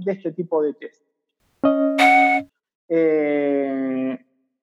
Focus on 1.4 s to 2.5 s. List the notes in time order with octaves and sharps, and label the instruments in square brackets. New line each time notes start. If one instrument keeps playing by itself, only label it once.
[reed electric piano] C#4 D#5
[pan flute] F#5